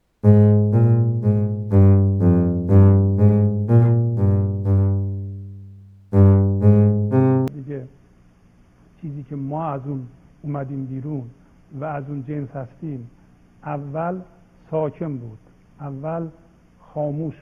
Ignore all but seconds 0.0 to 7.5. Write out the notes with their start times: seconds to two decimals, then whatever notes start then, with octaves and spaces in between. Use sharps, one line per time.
0.24 G#2
0.73 A#2
1.23 G#2
1.71 G2
2.21 F2
2.69 G2
3.19 G#2
3.68 A#2
4.17 G2
4.65 G2
6.13 G2
6.62 G#2
7.11 C3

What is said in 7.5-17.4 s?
دیگه چیزی که ما از اون اومدیم بیرون و از اون جنس هستیم اول ساکن بود. اول خاموش